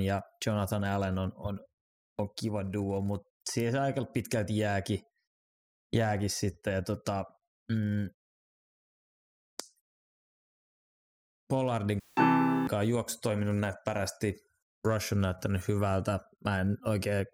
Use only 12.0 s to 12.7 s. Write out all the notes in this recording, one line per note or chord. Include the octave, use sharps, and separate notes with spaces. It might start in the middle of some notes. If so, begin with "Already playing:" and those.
C3 E3 A5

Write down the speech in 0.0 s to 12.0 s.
ja Jonathan Allen on, on, on kiva duo, mutta siihen aika pitkälti jääkin, jääkin sitten. Ja tota, mm, Pollardin